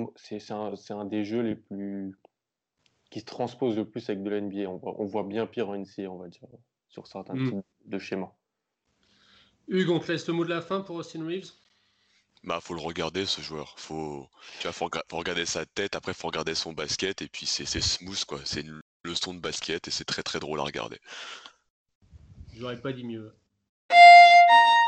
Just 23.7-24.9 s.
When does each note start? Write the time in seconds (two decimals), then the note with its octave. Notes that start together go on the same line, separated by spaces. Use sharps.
23.93 F5
24.49 A#5